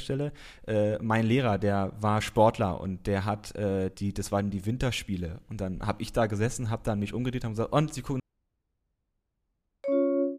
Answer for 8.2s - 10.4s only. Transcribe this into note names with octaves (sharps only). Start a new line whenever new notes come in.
C#4 F4 C#5